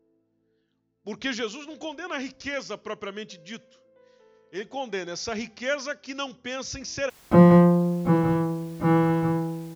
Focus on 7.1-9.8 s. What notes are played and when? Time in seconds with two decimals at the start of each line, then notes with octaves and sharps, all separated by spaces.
7.31 F3
8.06 E3
8.81 E3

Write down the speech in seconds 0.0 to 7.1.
Porque Jesus não condena a riqueza propriamente dito ele condena essa riqueza que não pensa em ser